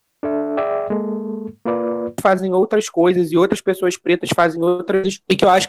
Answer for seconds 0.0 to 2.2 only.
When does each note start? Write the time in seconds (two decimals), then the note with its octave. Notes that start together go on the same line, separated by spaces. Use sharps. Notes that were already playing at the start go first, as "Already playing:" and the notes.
0.23 D4 A4 E5
0.57 G#4 D5 E5 G5
0.90 G#3 A#3 A4
1.66 A#3 F4 B4 D5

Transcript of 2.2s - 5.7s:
fazem outras coisas e outras pessoas pretas fazem outras, e que eu acho